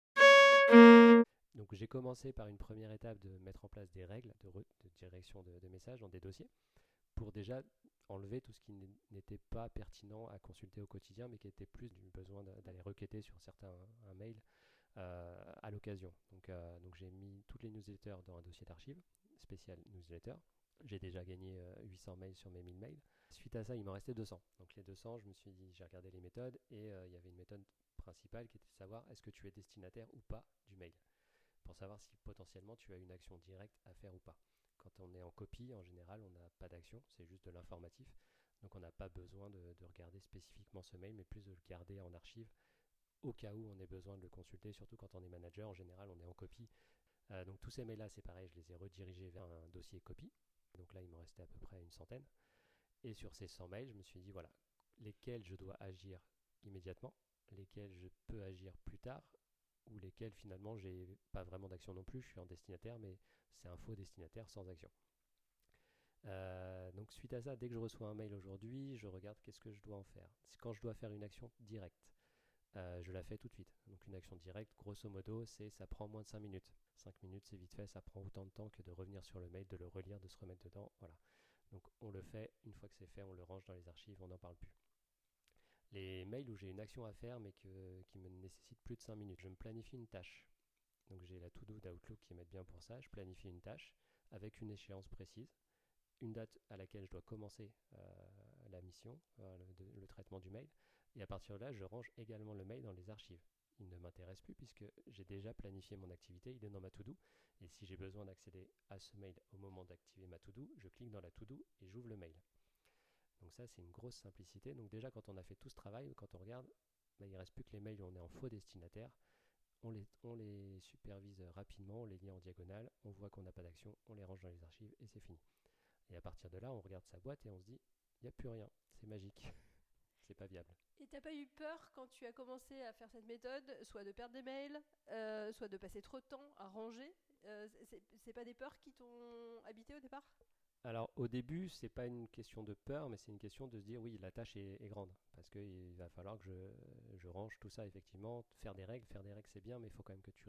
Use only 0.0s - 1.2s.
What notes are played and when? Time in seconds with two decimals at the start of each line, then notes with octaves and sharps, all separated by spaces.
0.17 C#5
0.69 A#3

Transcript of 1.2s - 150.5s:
Donc j'ai commencé par une première étape de mettre en place des règles de, re- de direction de, de messages dans des dossiers pour déjà enlever tout ce qui n'était pas pertinent à consulter au quotidien mais qui était plus du besoin d'a- d'aller requêter sur certains un mail euh, à l'occasion. Donc, euh, donc j'ai mis toutes les newsletters dans un dossier d'archives spécial newsletter. J'ai déjà gagné euh, 800 mails sur mes 1000 mails. Suite à ça, il m'en restait 200. Donc les 200, je me suis dit, j'ai regardé les méthodes et euh, il y avait une méthode principale qui était de savoir est-ce que tu es destinataire ou pas du mail pour savoir si potentiellement tu as une action directe à faire ou pas. Quand on est en copie, en général, on n'a pas d'action, c'est juste de l'informatif. Donc on n'a pas besoin de regarder spécifiquement ce mail, mais plus de le garder en archive au cas où on ait besoin de le consulter, surtout quand on est manager, en général on est en copie. Euh, donc tous ces mails-là, c'est pareil, je les ai redirigés vers un dossier copie. Donc là, il m'en restait à peu près une centaine. Et sur ces 100 mails, je me suis dit, voilà, lesquels je dois agir immédiatement, lesquels je peux agir plus tard, ou lesquels finalement j'ai pas vraiment d'action non plus, je suis en destinataire, mais c'est un faux destinataire sans action. Euh, donc suite à ça, dès que je reçois un mail aujourd'hui, je regarde qu'est-ce que je dois en faire. C'est Quand je dois faire une action directe, euh, je la fais tout de suite. Donc une action directe, grosso modo, c'est ça prend moins de 5 minutes. 5 minutes, c'est vite fait, ça prend autant de temps que de revenir sur le mail, de le relire, de se remettre dedans. Voilà. Donc on le fait, une fois que c'est fait, on le range dans les archives, on n'en parle plus. Les mails où j'ai une action à faire mais qui me nécessite plus de 5 minutes, je me planifie une tâche. Donc j'ai la to-do d'Outlook qui m'aide bien pour ça. Je planifie une tâche avec une échéance précise, une date à laquelle je dois commencer euh, la mission, euh, le, traitement du mail. Et à partir de là, je range également le mail dans les archives. Il ne m'intéresse plus puisque j'ai déjà planifié mon activité, il est dans ma to-do. Et si j'ai besoin d'accéder à ce mail au moment d'activer ma to-do, je clique dans la to-do et j'ouvre le mail. Donc ça, c'est une grosse simplicité. Donc déjà, quand on a fait tout ce travail, quand on regarde, bah, il ne reste plus que les mails où on est en faux destinataire. On les, on les supervise rapidement, on les lit en diagonale, on voit qu'on n'a pas d'action, on les range dans les archives et c'est fini. Et à partir de là, on regarde sa boîte et on se dit, il n'y a plus rien, c'est magique. c'est pas viable. Et t'as pas eu peur quand tu as commencé à faire cette méthode, soit de perdre des mails, euh, soit de passer trop de temps à ranger euh, c'est- pas des peurs qui t'ont habité au départ? Alors au début, c'est pas une question de peur, mais c'est une question de se dire oui, la tâche est, est grande parce qu'il va falloir que je, je range tout ça effectivement. Faire des règles, faire des règles c'est bien, mais il faut quand même que tu